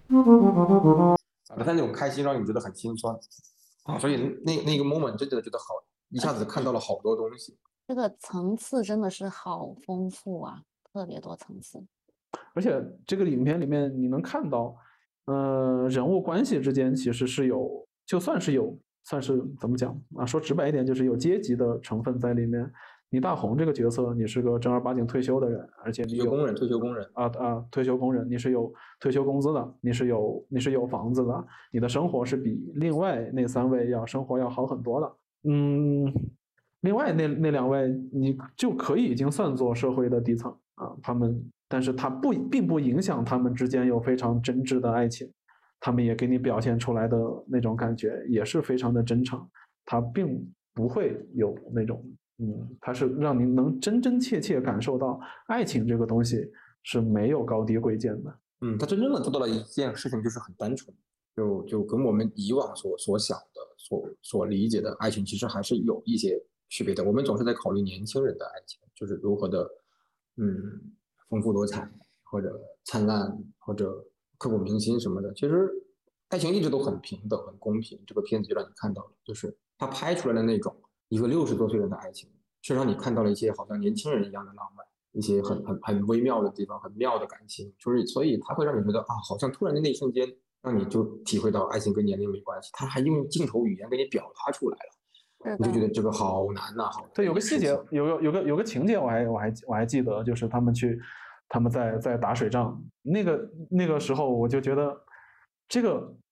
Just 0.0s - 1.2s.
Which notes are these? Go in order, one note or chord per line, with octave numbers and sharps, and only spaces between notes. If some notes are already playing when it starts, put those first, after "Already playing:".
C4
A#3
G3
F3
G3
D#3
F3